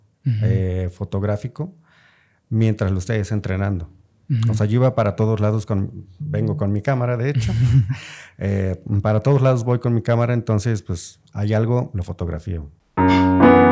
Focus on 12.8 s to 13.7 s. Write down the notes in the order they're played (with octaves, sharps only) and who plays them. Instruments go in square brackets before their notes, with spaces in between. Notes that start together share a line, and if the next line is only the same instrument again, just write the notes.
[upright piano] F#2
E3 B3